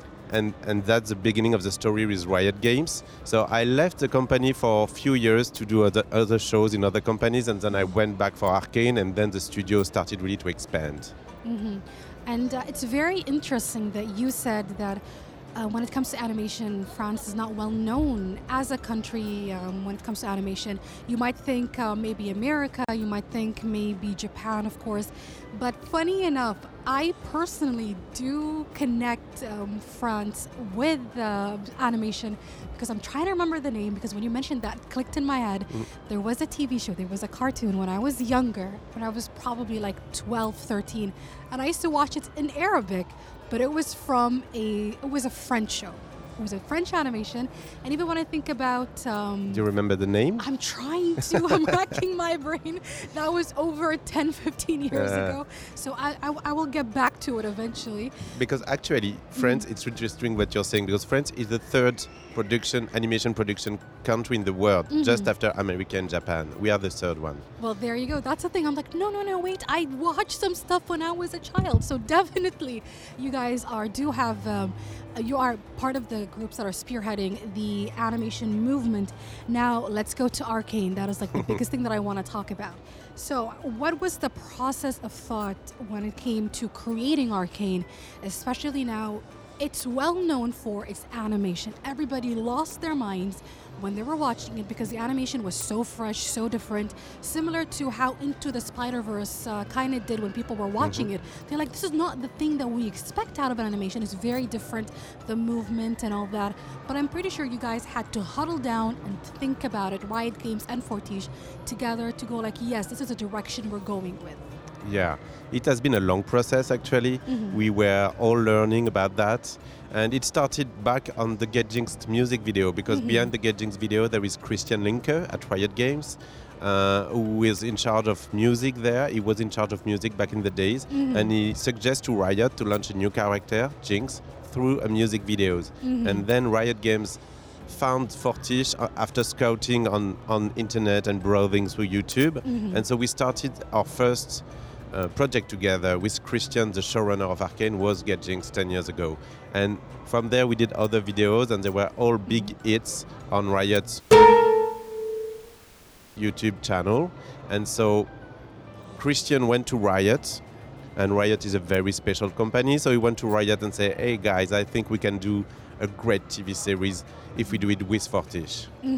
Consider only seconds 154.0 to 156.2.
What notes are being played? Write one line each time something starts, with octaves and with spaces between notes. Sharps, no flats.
A4 A#4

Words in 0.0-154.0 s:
and and that's the beginning of the story with Riot Games. So I left the company for a few years to do other, other shows in other companies, and then I went back for Arcane, and then the studio started really to expand. Mm-hmm. And uh, it's very interesting that you said that uh, when it comes to animation, France is not well known as a country um, when it comes to animation. You might think uh, maybe America, you might think maybe Japan, of course. But funny enough, I personally do connect um, France with uh, animation because I'm trying to remember the name because when you mentioned that, clicked in my head. Mm. There was a TV show, there was a cartoon when I was younger, when I was probably like 12, 13, and I used to watch it in Arabic but it was from a it was a French show. It was a French animation, and even when I think about, um, do you remember the name? I'm trying to. I'm racking my brain. That was over 10, 15 years uh, ago. So I, I, I, will get back to it eventually. Because actually, France, mm. it's interesting what you're saying because France is the third production animation production country in the world, mm-hmm. just after America and Japan. We are the third one. Well, there you go. That's the thing. I'm like, no, no, no, wait. I watched some stuff when I was a child, so definitely, you guys are do have um, you are part of the groups that are spearheading the animation movement. Now, let's go to Arcane. That is like the biggest thing that I want to talk about. So, what was the process of thought when it came to creating Arcane, especially now? It's well known for its animation. Everybody lost their minds when they were watching it because the animation was so fresh, so different, similar to how Into the Spider Verse uh, kind of did when people were watching it. They're like, this is not the thing that we expect out of an animation. It's very different, the movement and all that. But I'm pretty sure you guys had to huddle down and think about it, Riot Games and Fortiche, together to go like, yes, this is the direction we're going with. Yeah, it has been a long process actually. Mm-hmm. We were all learning about that. And it started back on the Get Jinxed music video because mm-hmm. behind the Get Jinxed video there is Christian Linke at Riot Games. Uh, who is in charge of music there? He was in charge of music back in the days, mm-hmm. and he suggests to Riot to launch a new character, Jinx, through a music videos. And then Riot Games found Fortiche uh, after scouting on, on internet and browsing through YouTube. And so we started our first uh, project together with Christian, the showrunner of Arcane, was Get Jinx 10 years ago. And from there, we did other videos, and they were all big hits on Riot's